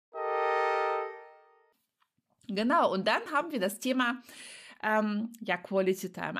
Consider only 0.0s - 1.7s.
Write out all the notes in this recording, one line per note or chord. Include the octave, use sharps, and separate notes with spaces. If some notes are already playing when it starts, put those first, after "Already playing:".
G4 A4 A#4 D#5